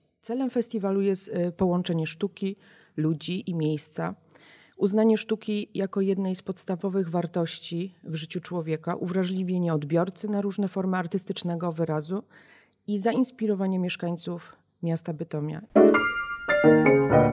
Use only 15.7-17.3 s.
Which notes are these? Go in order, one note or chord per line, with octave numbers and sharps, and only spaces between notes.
G#3 A3 D4 E4 F#4
D6 F6 C7
D5 F6 A6 C7
D#3 A#3 A#4
C#3 G#4 C5 C#7
D2 A#2 B4 D#5 G5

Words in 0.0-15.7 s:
Celem festiwalu jest e, połączenie sztuki, ludzi i miejsca. Uznanie sztuki jako jednej z podstawowych wartości w życiu człowieka, uwrażliwienie odbiorcy na różne formy artystycznego wyrazu i zainspirowanie mieszkańców miasta Bytomia.